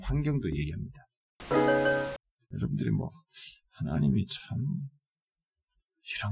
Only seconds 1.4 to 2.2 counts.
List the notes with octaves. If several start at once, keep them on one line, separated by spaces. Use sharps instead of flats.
C#3 B3 D#4 G#4 B4
C#5
C#5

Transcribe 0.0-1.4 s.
환경도 얘기합니다.